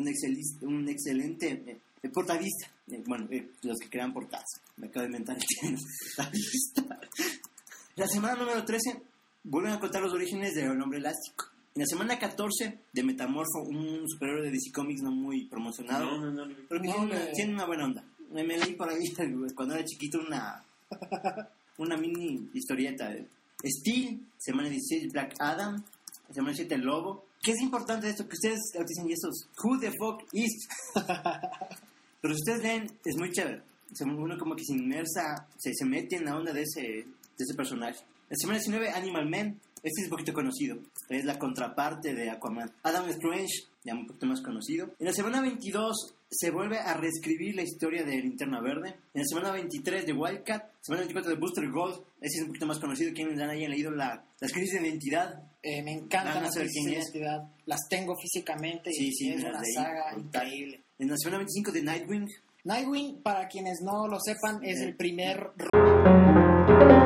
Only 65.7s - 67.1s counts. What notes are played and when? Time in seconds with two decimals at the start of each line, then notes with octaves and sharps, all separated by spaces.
65.73 F1 F2 C3 G#3
66.05 F#3
66.27 D#3
66.36 F3
66.67 F1 F2 C3 G#3
66.80 C#4
66.90 C4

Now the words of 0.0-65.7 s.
excelis- un excelente eh, eh. Eh, bueno, eh, los que crean portadas. Me acabo de inventar el. La semana número 13 vuelven a contar los orígenes del hombre elástico. En la semana 14 de Metamorfo, un superhéroe de DC Comics no muy promocionado, No, no, no. no. pero que No, tiene, una, tiene una buena onda. Me, me leí por ahí cuando era chiquito una, una mini historieta. Steel, semana 16 Black Adam, semana 7 El Lobo, que es importante esto, que ustedes dicen esos, who the fuck is. Pero si ustedes leen, es muy chévere. Uno como que se inmersa, se, se mete en la onda de ese, de ese personaje. La semana 19, Animal Man. Este es un poquito conocido. Es la contraparte de Aquaman. Adam Strange, ya un poquito más conocido. En la semana 22 se vuelve a reescribir la historia de Linterna Verde. En la semana 23 de Wildcat. Semana 24 de Booster Gold. Ese es un poquito más conocido. Quienes hayan leído la, las crisis de identidad. Eh, me encantan las crisis de identidad. Las tengo físicamente Sí, y sí, es una saga increíble. En la semana 25 de Nightwing. Nightwing, para quienes no lo sepan, es el primer,